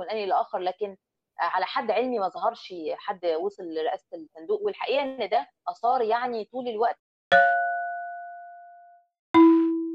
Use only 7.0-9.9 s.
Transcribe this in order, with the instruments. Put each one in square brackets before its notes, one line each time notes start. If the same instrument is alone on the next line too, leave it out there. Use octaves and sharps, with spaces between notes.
[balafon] C#5 [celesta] F5 F#6
[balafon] E4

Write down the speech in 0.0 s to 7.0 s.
من ان لآخر لكن آه، على حد علمي ما ظهرش حد وصل لرئاسة الصندوق. والحقيقة إن ده آثار يعني طول الوقت